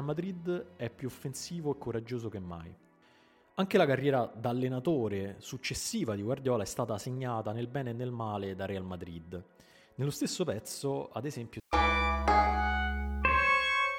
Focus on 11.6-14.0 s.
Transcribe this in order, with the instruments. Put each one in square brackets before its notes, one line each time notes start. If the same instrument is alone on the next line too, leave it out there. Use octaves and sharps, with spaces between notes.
[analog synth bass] C#2 [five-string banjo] E3 B4 [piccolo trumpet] D6
[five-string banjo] G#4 [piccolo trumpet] F#5
[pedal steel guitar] C5 C#5 [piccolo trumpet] C#6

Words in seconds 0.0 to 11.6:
Madrid è più offensivo e coraggioso che mai. Anche la carriera da allenatore successiva di Guardiola è stata segnata nel bene e nel male da Real Madrid. Nello stesso pezzo, ad esempio,